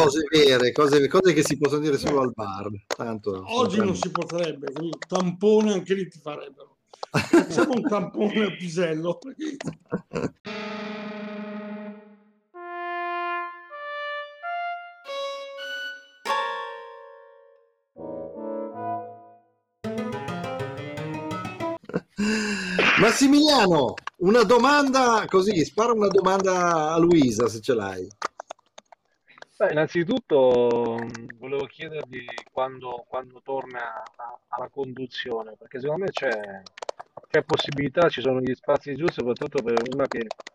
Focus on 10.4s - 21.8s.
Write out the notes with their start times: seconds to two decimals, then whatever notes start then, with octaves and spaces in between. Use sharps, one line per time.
10.46 G#3 A3
12.56 F4
13.72 D5
14.44 F5
15.06 C#5
15.59 F#6
16.25 A#4 C5 C#5 A5
17.97 E2 A2 A#3 B3 D#4 C#5
18.35 A3 D4 E4 A#4 C#5
18.73 A2 B3 B4 F5
19.84 A3
19.98 B3
20.12 C#3
20.28 F3
20.44 C4
20.59 C#3
20.77 D3
20.97 D#3
21.14 D#4
21.31 F#3
21.45 F#4
21.60 E4